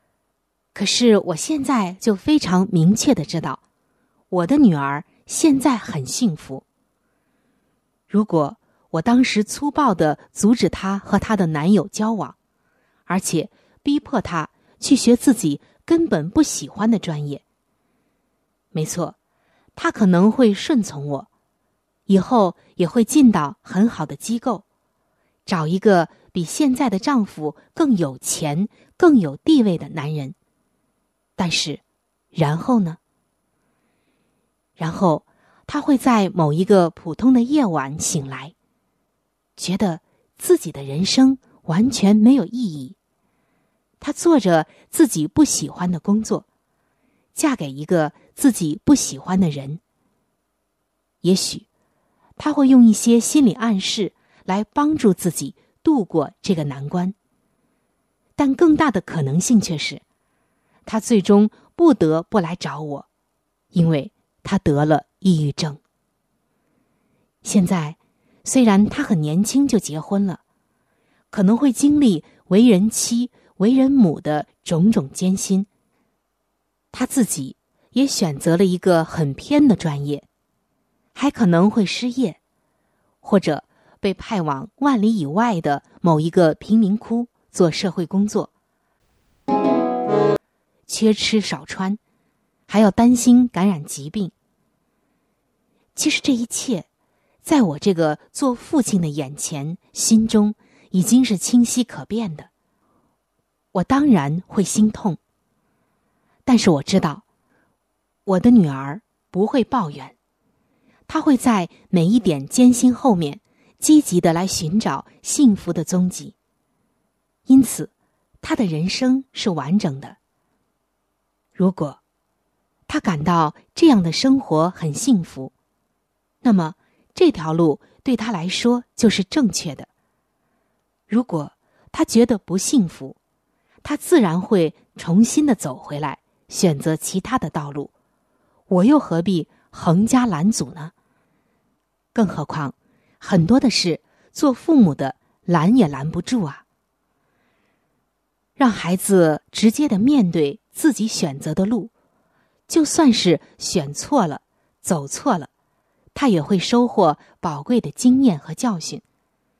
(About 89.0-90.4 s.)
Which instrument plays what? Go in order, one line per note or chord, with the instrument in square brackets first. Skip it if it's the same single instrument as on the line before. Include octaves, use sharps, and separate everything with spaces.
[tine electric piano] G3 C4 C#4 [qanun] G#3 E4
[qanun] F#3 B3 E4 [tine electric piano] E5
[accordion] D3 G#3